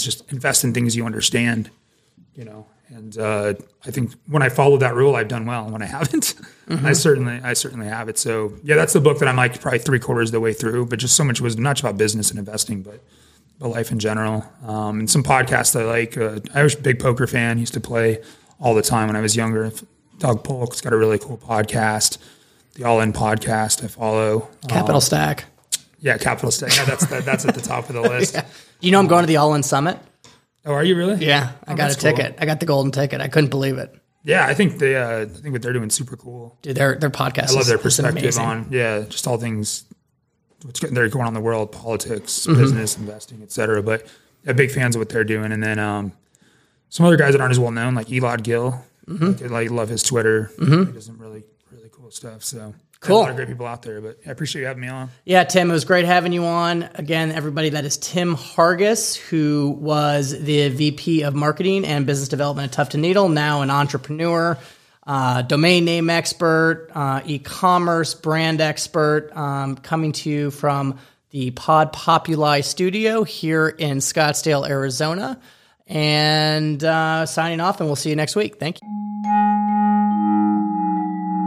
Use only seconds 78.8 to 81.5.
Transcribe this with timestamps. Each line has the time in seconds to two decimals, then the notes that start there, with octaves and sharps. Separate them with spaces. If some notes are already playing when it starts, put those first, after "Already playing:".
78.82 G#3
79.24 G#3 G#5
79.68 G#3
80.11 D#4
80.54 F#3
80.97 F#3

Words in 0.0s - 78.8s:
just invest in things you understand you know. And uh, I think when I followed that rule, I've done well. And when I haven't, I certainly, I certainly have it. So yeah, that's the book that I'm like probably three quarters of the way through. But just so much wisdom, not just about business and investing, but but life in general. Um, and some podcasts I like. Uh, I was a big poker fan. Used to play all the time when I was younger. Doug Polk's got a really cool podcast. The All In podcast I follow. Capital Stack. Yeah, Capital stack Yeah, that's that, that's at the top of the list. Do you know I'm going to the All In Summit? Oh, are you really? Yeah, I got a cool. ticket. I got the golden ticket. I couldn't believe it. Yeah, I think they. Uh, I think what they're doing is super cool. Dude, their their podcast. I love is, their perspective on yeah, just all things what's going they're going on in the world, politics, Mm-hmm. business, investing, etc. cetera. But yeah, big fans of what they're doing. And then um, some other guys that aren't as well known, like Elad Gil. Mm-hmm. I like love his Twitter. He does some really really cool stuff. So Cool. a lot of great people out there. But I appreciate you having me on. Yeah, Tim, it was great having you on. Again, everybody, that is Tim Hargis, who was the VP of Marketing and Business Development at Tuft and Needle, now an entrepreneur, uh, domain name expert, uh, e commerce brand expert, um, coming to you from the Pod Populi studio here in Scottsdale, Arizona. And uh, signing off, and we'll see you next week. Thank